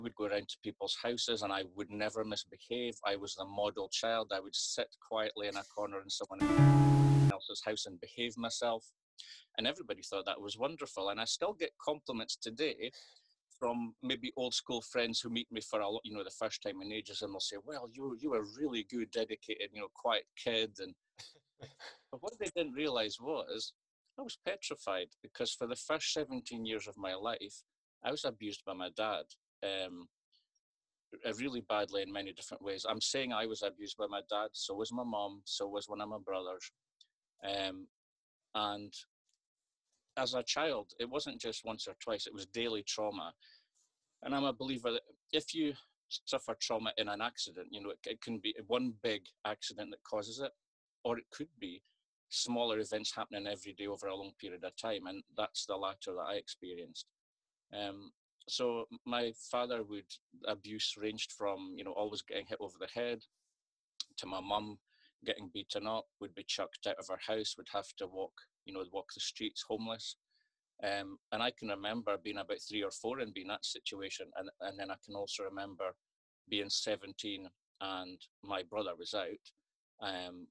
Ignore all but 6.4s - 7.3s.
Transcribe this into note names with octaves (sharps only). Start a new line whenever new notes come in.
D4
E4
C#3